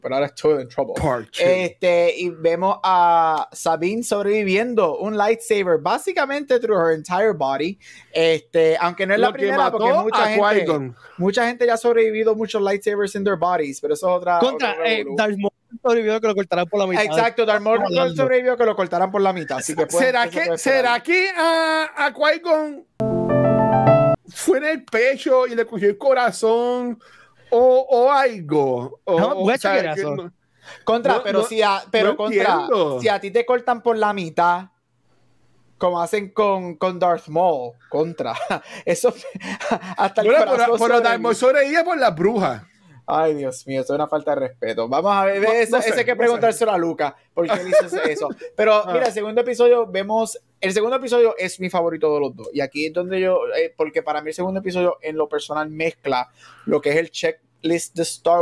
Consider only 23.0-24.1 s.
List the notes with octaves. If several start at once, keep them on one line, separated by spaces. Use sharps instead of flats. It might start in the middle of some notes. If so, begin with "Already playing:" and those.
Already playing: C3 A3 E5
F3
C3 D5
A3 E5
A5
C3
G5
D3 E5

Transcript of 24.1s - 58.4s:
fue en el pecho y le cogió el corazón o, o algo. O, no, o sea, no, contra, no, pero, si a, pero contra, si a ti te cortan por la mitad, como hacen con, con Darth Maul, contra. Eso, hasta el Bueno, corazón pero, pero sobrevive. Darth Maul sobrevive por las brujas. Ay, Dios mío, eso es una falta de respeto. Vamos a ver, No- eso, no sé, hay que no preguntárselo a Luca, porque él hizo eso. Pero Ah. mira, el segundo episodio vemos, el segundo episodio es mi favorito de los dos. Y aquí es donde yo, eh, porque para mí el segundo episodio en lo personal mezcla lo que es el checklist de Star